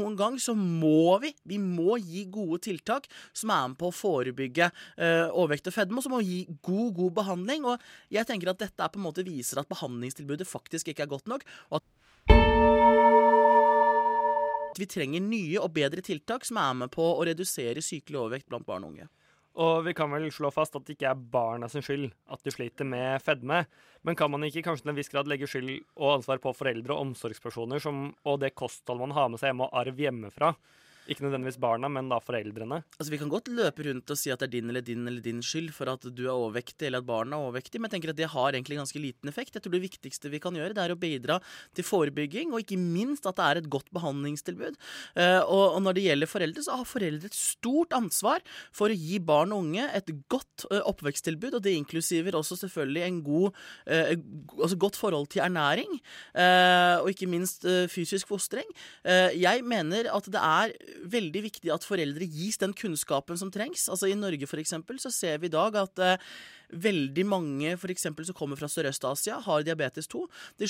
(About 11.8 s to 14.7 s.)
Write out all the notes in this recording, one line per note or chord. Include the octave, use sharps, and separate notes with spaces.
A#3 A4 D5 A#5